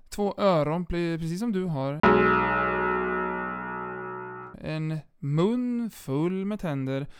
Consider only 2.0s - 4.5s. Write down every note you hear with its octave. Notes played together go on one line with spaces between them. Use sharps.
B1 G#3